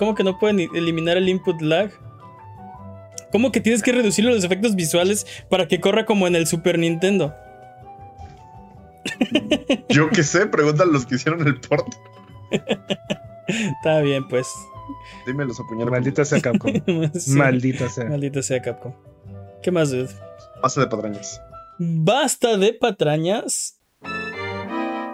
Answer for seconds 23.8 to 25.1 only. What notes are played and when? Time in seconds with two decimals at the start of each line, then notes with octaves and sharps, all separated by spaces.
24.03 F2 C#3 A3 E6 A6
24.35 G2 G4 A#4 D5 C7
24.67 A#3 C4 E4 D5 D#5 G5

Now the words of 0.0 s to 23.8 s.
¿Cómo que no pueden eliminar el input lag? ¿Cómo que tienes que reducir los efectos visuales para que corra como en el Super Nintendo? Yo qué sé, preguntan los que hicieron el port. Está bien, pues. Dime los apuñalos. Maldita sea Capcom. Sí. Maldita sea. Maldita sea Capcom. ¿Qué más, dude? Pasa de patrañas. Basta de patrañas.